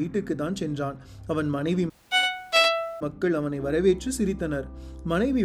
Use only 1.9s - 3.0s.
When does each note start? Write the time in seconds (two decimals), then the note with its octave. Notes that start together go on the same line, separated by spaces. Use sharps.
2.12 F#5
2.53 E5